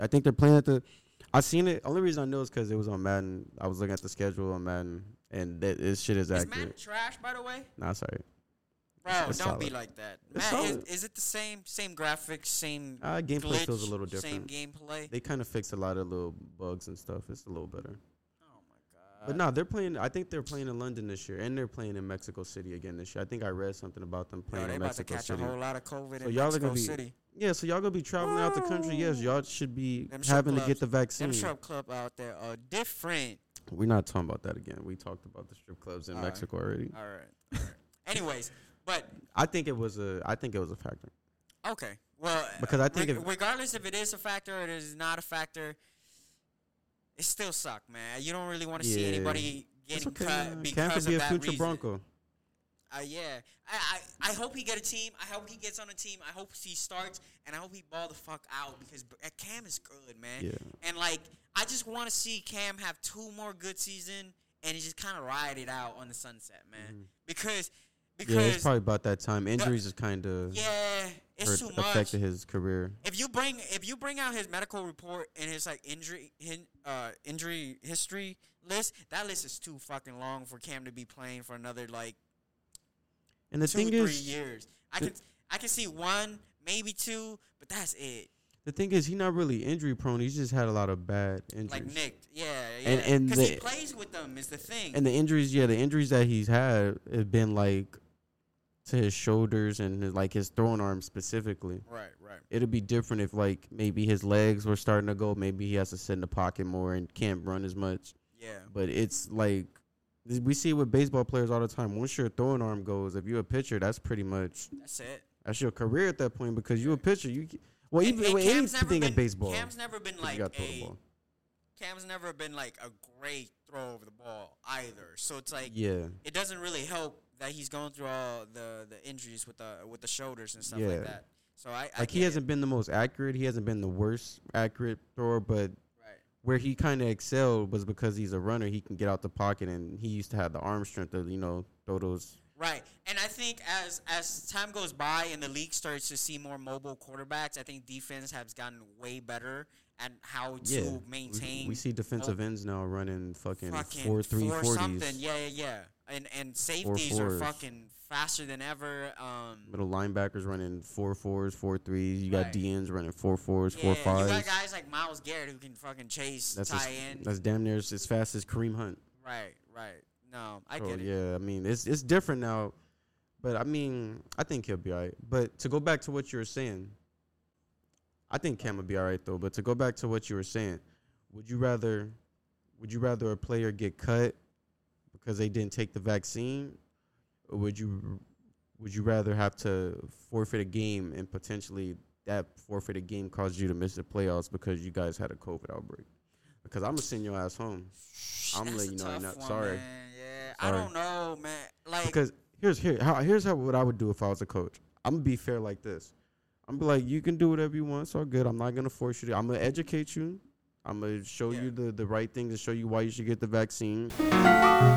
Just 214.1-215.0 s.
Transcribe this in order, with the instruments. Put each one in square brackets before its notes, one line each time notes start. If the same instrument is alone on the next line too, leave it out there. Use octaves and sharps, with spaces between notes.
[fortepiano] D#4
[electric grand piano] A#2 F#3
[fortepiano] A3 [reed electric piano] F4 [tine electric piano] F5 F6 B6 [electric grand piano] F#5
[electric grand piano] F#4 [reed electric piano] A5 D6 D#6
[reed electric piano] B2 [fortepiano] G#3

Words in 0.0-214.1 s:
I think they're playing at the. I seen it. Only reason I know is because it was on Madden. I was looking at the schedule on Madden, and that this shit is Is man accurate. trash, by the way? Nah, sorry. Bro, It's don't be solid. like that. It's Man, is, solid. is it the same same graphics, same Uh, gameplay glitch, feels a little different. same different. gameplay? They kind of fixed a lot of little bugs and stuff. It's a little better. But no, they're playing. I think they're playing in London this year, and they're playing in Mexico City again this year. I think I read something about them Yo, playing they in about to Mexico catch City. a whole lot of COVID So in y'all Mexico be City. yeah. So y'all gonna be traveling out the country. Yes, y'all should be Them having to get the vaccine. Them strip club out there are different. We're not talking about that again. We talked about the strip clubs in All right. Mexico already. All right. All right. Anyways, but I think it was a. I think it was a factor. okay. Well, Because I think reg- if- regardless if it is a factor or it is not a factor, it still suck, man. You don't really want to see anybody getting okay. cut man. because Cam could be of a that future reason. Bronco. Uh, yeah, I, I I hope he get a team. I hope he gets on a team. I hope he starts, and I hope he ball the fuck out because uh, Cam is good, man. Yeah. And like, I just want to see Cam have two more good season, and just kind of ride it out on the sunset, man. Mm-hmm. Because because Yeah, it's probably about that time. Injuries is kind of yeah, it's too much. affected his career. if you bring if you bring out his medical report and his like injury uh injury history list, that list is too fucking long for Cam to be playing for another like And the two thing three is, years. I can I can see one, maybe two, but that's it. the thing is, he's not really injury prone. He's just had a lot of bad injuries. Like nicked, yeah, yeah. And- and because he plays with them is the thing. And the injuries, yeah, the injuries that he's had have been like to his shoulders and his, like his throwing arm specifically. right, right. It'd be different if like maybe his legs were starting to go. Maybe he has to sit in the pocket more and can't run as much. Yeah, But it's like we see with baseball players all the time. Once your throwing arm goes, if you're a pitcher, that's pretty much that's it. that's your career at that point because you're a pitcher. You well, And- even and Cam's never anything in been- baseball, Cam's never been like a. Cam's never been like a great throw over the ball either. So it's like Yeah, it doesn't really help that he's going through all the the injuries with the with the shoulders and stuff Yeah. like that. So I, I like he hasn't been the most accurate. He hasn't been the worst accurate thrower, but right. where he kind of excelled was because he's a runner. He can get out the pocket, and he used to have the arm strength to you know throw those. Right, and I think as as time goes by and the league starts to see more mobile quarterbacks, I think defense has gotten way better at how to Yeah, maintain. We, see defensive ends now running fucking, fucking four three four forties. something. Yeah, yeah, yeah. And and safeties are fucking faster than ever. Um, Middle linebackers running four fours, four threes. You got Right. DNs running four fours, yeah, four you got fives. guys like Myles Garrett who can fucking chase, That's tie as, in. that's damn near as fast as Kareem Hunt. Right, right. No, I get it. yeah, I mean it's it's different now, but I mean I think he'll be alright. But to go back to what you were saying, I think Cam will be alright though. But to go back to what you were saying, would you rather would you rather a player get cut because they didn't take the vaccine, or would you would you rather have to forfeit a game and potentially that forfeited game caused you to miss the playoffs because you guys had a COVID outbreak? Because I'm gonna send your ass home. I'm That's letting you know right now. one, Sorry. man. Yeah, I don't know, man. Like, Because here's here how here's how what I would do if I was a coach. I'm gonna be fair like this. I'm be like, you can do whatever you want. It's all good. I'm not gonna force you to. I'm gonna educate you. I'm gonna show Yeah. you the the right things to show you why you should get the vaccine.